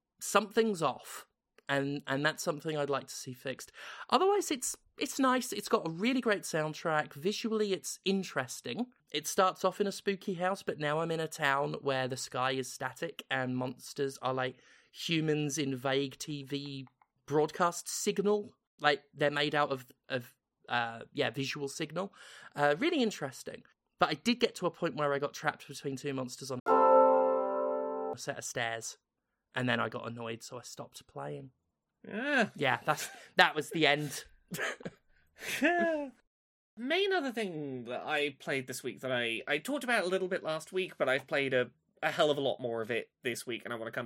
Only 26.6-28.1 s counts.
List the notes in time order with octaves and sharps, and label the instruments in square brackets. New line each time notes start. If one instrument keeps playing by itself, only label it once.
[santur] G3 C4 A4 F5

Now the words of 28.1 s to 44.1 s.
a set of stairs, and then I got annoyed, so I stopped playing. Ah. Yeah, that's that was the end. Main other thing that I played this week that I I talked about a little bit last week, but I've played a a hell of a lot more of it this week, and I want to come